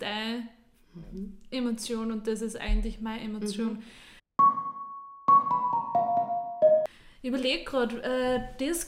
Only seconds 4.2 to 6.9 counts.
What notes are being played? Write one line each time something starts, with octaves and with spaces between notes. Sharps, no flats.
C#6
C#6
B5
A#5
F5
F5
D#5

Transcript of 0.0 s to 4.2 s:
deine Emotion und das ist eigentlich meine Emotion. Mhm.